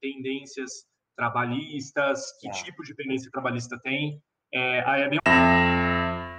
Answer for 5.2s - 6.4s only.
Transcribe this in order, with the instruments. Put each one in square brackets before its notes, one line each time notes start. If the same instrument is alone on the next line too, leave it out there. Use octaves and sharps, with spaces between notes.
[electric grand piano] F2 E5 A#6 E7